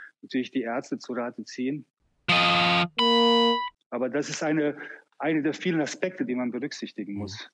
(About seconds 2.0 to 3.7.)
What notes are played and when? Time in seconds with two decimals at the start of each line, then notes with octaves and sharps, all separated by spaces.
2.29 F3 D#5
2.99 A#3 B5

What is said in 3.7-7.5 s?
Aber das ist eine, eine der vielen Aspekte, die man berücksichtigen muss.